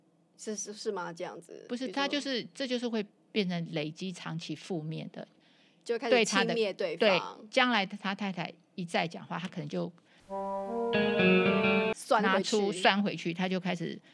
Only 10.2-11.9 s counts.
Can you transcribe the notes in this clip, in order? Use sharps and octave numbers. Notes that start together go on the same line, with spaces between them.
G3
A#3
G#3
F#3
G3 A3
G3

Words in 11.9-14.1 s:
拿出酸回去，他就开始